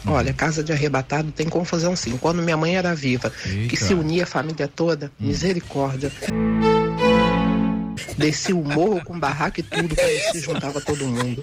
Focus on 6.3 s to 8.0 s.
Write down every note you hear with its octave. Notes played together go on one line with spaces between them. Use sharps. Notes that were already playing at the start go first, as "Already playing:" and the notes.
Already playing: A1 A2 E3 A3
A4
A1 A2 F3 A3 C#4 B4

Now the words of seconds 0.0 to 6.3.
Olha, casa de arrebatado tem confusão sim. Quando minha mãe era viva, que Eita. se unia a família toda, misericórdia,